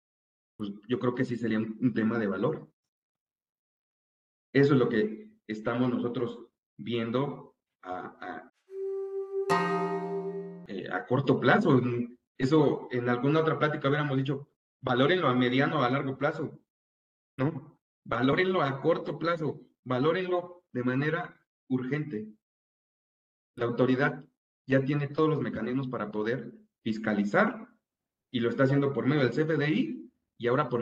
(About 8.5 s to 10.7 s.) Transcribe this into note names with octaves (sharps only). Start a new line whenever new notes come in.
G4
F3 D#4